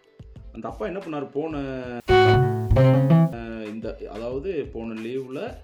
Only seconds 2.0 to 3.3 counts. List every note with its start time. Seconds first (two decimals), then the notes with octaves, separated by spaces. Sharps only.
2.09 G#2 F#4
2.25 A2
2.33 C3
2.42 A2
2.71 A2
2.76 C3 C4
2.93 C#3
3.10 E3